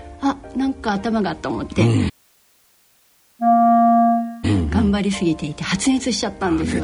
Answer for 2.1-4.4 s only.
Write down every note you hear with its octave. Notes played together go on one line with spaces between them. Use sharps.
A#3